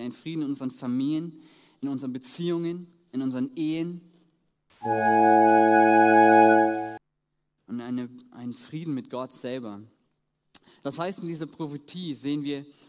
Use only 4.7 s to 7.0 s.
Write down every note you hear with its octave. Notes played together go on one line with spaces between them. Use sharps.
A2 F#5 G#5